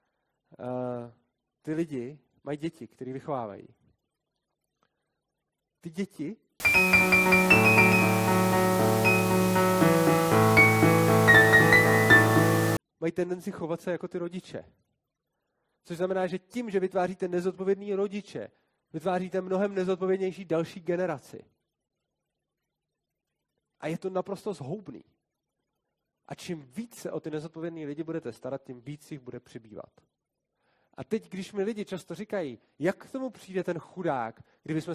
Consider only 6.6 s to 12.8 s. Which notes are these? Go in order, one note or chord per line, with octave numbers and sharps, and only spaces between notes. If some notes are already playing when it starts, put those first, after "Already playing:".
D7
F#3 D#7
D7
F#3
D7
F#3
D7
A2 E7
D#7
F#3 D7
D#7
A2
F#3
F#3
A2
F#3 D#7
F#3
F#3
E3
E3
A2
A2 C#7
E3
A2
A#6
A2 A6
A#6
E3
B6
A2
A2 A6
E3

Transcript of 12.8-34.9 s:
mají tendenci chovat se jako ty rodiče. Což znamená, že tím, že vytváříte nezodpovědný rodiče, vytváříte mnohem nezodpovědnější další generaci. A je to naprosto zhoubný. A čím víc se o ty nezodpovědné lidi budete starat, tím víc jich bude přibývat. A teď, když mi lidi často říkají, jak k tomu přijde ten chudák, kdyby jsme